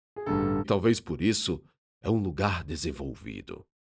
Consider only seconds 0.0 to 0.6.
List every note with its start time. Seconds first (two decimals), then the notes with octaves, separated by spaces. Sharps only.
0.16 G#4
0.26 A1 G2 D3 A4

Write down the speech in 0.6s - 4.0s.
talvez por isso é um lugar desenvolvido.